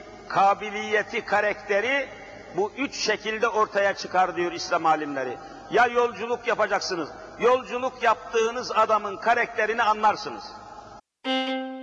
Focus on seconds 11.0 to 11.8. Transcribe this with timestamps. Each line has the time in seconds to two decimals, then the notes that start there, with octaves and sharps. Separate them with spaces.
11.25 C4